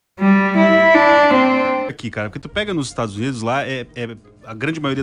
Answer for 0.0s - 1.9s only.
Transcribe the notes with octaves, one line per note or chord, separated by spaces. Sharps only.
G3
E4
D4
C4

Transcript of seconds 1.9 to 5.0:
aqui, cara? Porque tu pega nos Estados Unidos, lá é, é- a grande maioria